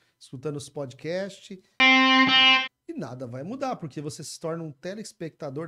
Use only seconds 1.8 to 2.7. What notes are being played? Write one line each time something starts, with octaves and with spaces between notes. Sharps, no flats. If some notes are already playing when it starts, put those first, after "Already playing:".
Already playing: C4
C4